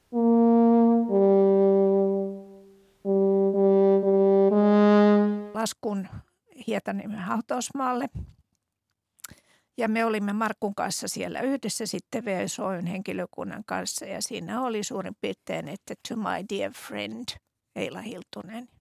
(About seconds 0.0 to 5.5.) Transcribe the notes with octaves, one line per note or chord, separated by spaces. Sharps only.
A#3
G3
G3
G3
G3
G#3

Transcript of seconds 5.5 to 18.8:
laskun Hietaniemen hautausmaalle. Ja me olimme Markun kanssa siellä yhdessä sitten VSOYn henkilökunnan kanssa ja siinä oli suurin piirtein, että to my dear friend Eila Hiltunen